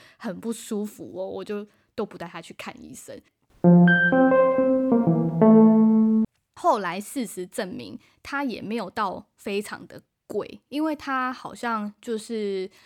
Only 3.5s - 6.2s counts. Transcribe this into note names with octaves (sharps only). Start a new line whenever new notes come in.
F3
G6
C4
C5
C4
A#3
E3
A3